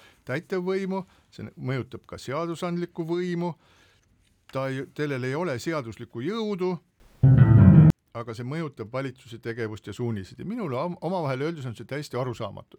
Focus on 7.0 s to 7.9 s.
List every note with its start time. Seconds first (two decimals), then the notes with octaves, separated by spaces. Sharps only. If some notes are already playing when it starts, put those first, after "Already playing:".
7.23 C3
7.37 A2
7.57 F#2 C3 F3 G3
7.73 D#3 E3 A3 A#3